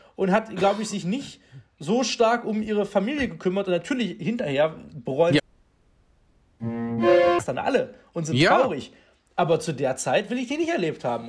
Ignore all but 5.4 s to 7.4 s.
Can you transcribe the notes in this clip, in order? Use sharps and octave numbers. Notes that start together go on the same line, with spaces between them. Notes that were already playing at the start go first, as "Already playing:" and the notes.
A#2
F4 C5 C#5